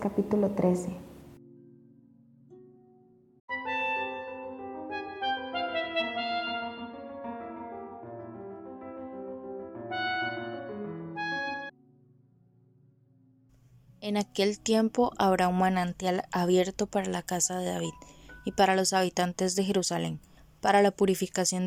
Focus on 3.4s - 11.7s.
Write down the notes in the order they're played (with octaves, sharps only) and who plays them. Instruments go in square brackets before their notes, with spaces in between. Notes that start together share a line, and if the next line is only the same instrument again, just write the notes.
[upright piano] C4 [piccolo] B5
[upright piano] B4 [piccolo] A5
[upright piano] C4
G4
C4
B4
C4
G4
D#4
[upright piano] G4 [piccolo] G#5
[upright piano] G4
[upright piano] C4 [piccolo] G5
[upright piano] B4
[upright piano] E4 [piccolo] F5
[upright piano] E4 [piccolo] E5
[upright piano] E4
[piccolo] E5
[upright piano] A#3
[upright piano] A#3 [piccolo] F5
[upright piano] E4
A#3
A#3
A#3
C#4
C#4
A#3
E4
A#3
G4
A#3
A#2
E4
G3
E4
C4
E4
C4
G3
C4
G3
E4
A#2
[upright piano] E4 [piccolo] F#5
[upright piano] E4
A#2
A#2
C#4
G#3
E3
E3
[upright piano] E3 [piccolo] G#5
[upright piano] C#4
C#4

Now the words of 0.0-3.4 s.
capítulo 13